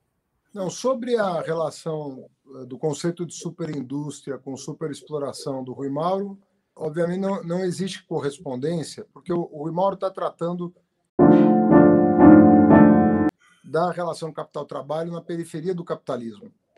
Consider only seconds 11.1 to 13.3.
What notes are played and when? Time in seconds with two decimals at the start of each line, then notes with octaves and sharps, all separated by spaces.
11.19 D3 F3 A3 D4 F4
11.69 D3 F3 A3 D4 F4
12.19 D3 F3 A3 D4 F4
12.70 D3 F3 A3 D4 F4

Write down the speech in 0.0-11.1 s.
Não, sobre a relação eh, do conceito de superindústria com superexploração do Rui Mauro, obviamente não, não existe correspondência, porque o, o Rui Mauro está tratando